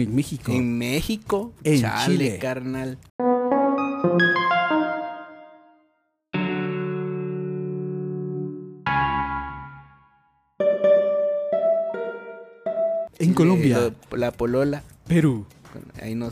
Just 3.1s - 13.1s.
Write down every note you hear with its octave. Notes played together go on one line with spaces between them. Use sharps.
B3
C#4
D#6
F3
G#6
C6
F5
D#4
D3 F#3
C#2 G#5 B5 C#6 F6
D5
D5
E5
A#4
E5